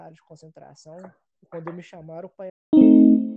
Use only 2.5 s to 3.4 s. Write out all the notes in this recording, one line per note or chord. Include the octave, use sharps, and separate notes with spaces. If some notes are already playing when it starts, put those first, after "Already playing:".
A3 C4 D#4